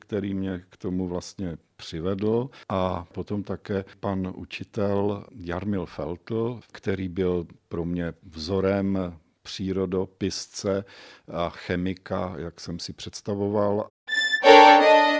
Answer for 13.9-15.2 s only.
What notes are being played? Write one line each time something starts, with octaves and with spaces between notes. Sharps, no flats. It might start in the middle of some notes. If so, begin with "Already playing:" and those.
A6
D4 A4 A#4 C#5 D5 G5
D4 D#5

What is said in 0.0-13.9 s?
který mě k tomu vlastně přivedl a potom také pan učitel Jarmil Feltl, který byl pro mě vzorem přírodopisce a chemika, jak jsem si představoval.